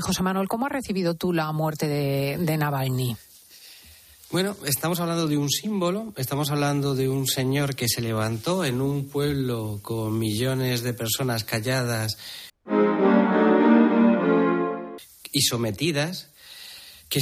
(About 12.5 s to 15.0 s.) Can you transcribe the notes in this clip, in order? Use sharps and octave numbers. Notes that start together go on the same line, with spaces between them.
F3 G#3 C4 D#4
G3 A#3 C#4 D4
F#3 A3 D4 D#4
G3 A#3 D4 D#4
G3 A#3 D4 F4
F3 A3 C#4 F4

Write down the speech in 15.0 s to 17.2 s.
y sometidas, que